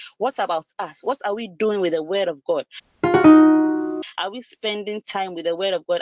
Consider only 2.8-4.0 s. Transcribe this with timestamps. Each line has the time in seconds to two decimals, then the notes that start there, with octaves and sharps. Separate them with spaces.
3.03 F4
3.14 F#4
3.24 D#4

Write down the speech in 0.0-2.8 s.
What about us? What are we doing with the Word of God?